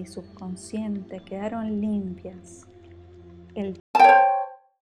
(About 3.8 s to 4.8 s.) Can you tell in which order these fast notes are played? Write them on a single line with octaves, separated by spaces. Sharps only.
A5 G5 C#5 C5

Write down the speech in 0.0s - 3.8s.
y subconsciente quedaron limpias. El